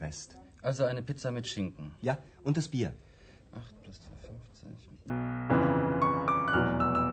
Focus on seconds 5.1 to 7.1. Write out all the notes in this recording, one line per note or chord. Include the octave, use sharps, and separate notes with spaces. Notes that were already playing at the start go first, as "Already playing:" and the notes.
Already playing: B1 B2
G1 F2 C#3 E3
C#6
D6
F#6
F1 E2 B2 F#3 F6
E6
E6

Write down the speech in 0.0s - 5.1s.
Rest. Also eine Pizza mit Schinken. Ja, und das Bier. 8 plus 2,50.